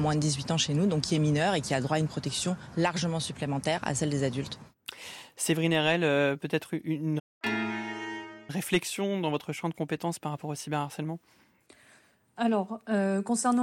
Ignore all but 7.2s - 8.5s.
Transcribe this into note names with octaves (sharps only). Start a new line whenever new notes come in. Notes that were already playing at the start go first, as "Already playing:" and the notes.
A2 D#4 F4 G#4 E5 A#5